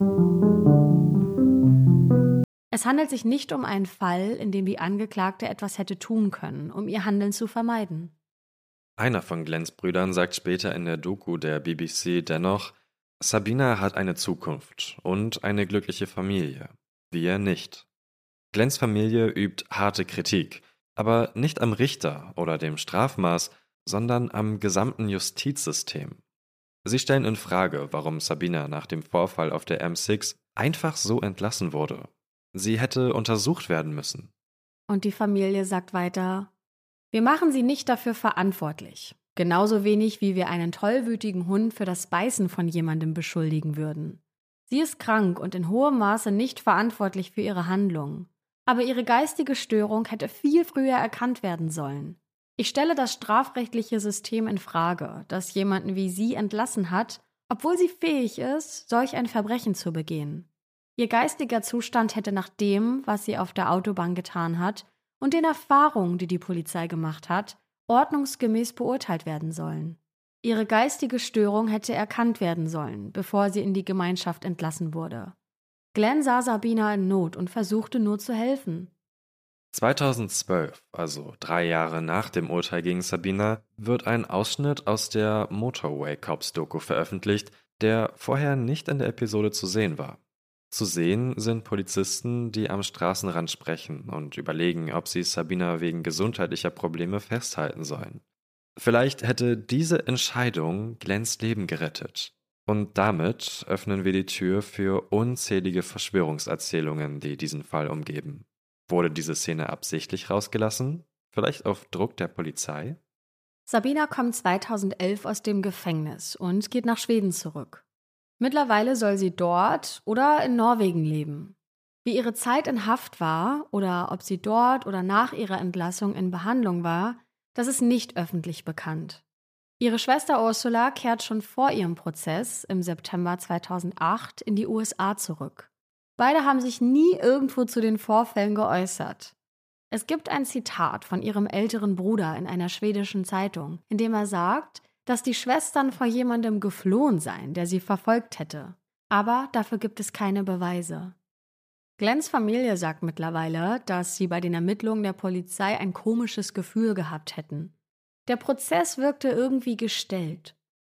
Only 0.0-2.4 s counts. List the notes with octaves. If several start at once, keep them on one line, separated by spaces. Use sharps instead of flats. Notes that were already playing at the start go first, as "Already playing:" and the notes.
Already playing: G3
F3
G#3
D3
F3
G3
C4
C3
F3
B3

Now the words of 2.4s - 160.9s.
Es handelt sich nicht um einen Fall, in dem die Angeklagte etwas hätte tun können, um ihr Handeln zu vermeiden. Einer von Glens Brüdern sagt später in der Doku der BBC dennoch, Sabina hat eine Zukunft und eine glückliche Familie. Wir nicht. Glens Familie übt harte Kritik, aber nicht am Richter oder dem Strafmaß, sondern am gesamten Justizsystem. Sie stellen in Frage, warum Sabina nach dem Vorfall auf der M6 einfach so entlassen wurde. Sie hätte untersucht werden müssen. Und die Familie sagt weiter, wir machen sie nicht dafür verantwortlich. Genauso wenig wie wir einen tollwütigen Hund für das Beißen von jemandem beschuldigen würden. Sie ist krank und in hohem Maße nicht verantwortlich für ihre Handlungen. Aber ihre geistige Störung hätte viel früher erkannt werden sollen. Ich stelle das strafrechtliche System in Frage, das jemanden wie sie entlassen hat, obwohl sie fähig ist, solch ein Verbrechen zu begehen. Ihr geistiger Zustand hätte nach dem, was sie auf der Autobahn getan hat, und den Erfahrungen, die die Polizei gemacht hat, ordnungsgemäß beurteilt werden sollen. Ihre geistige Störung hätte erkannt werden sollen, bevor sie in die Gemeinschaft entlassen wurde. Glenn sah Sabina in Not und versuchte nur zu helfen. 2012, also drei Jahre nach dem Urteil gegen Sabina, wird ein Ausschnitt aus der Motorway Cops Doku veröffentlicht, der vorher nicht in der Episode zu sehen war. Zu sehen sind Polizisten, die am Straßenrand sprechen und überlegen, ob sie Sabina wegen gesundheitlicher Probleme festhalten sollen. Vielleicht hätte diese Entscheidung Glens Leben gerettet. Und damit öffnen wir die Tür für unzählige Verschwörungserzählungen, die diesen Fall umgeben. Wurde diese Szene absichtlich rausgelassen? Vielleicht auf Druck der Polizei? Sabina kommt 2011 aus dem Gefängnis und geht nach Schweden zurück. Mittlerweile soll sie dort oder in Norwegen leben. Wie ihre Zeit in Haft war oder ob sie dort oder nach ihrer Entlassung in Behandlung war, Das ist nicht öffentlich bekannt. Ihre Schwester Ursula kehrt schon vor ihrem Prozess im September 2008 in die USA zurück. Beide haben sich nie irgendwo zu den Vorfällen geäußert. Es gibt ein Zitat von ihrem älteren Bruder in einer schwedischen Zeitung, in dem er sagt, dass die Schwestern vor jemandem geflohen seien, der sie verfolgt hätte. Aber dafür gibt es keine Beweise. Glens Familie sagt mittlerweile, dass sie bei den Ermittlungen der Polizei ein komisches Gefühl gehabt hätten. Der Prozess wirkte irgendwie gestellt.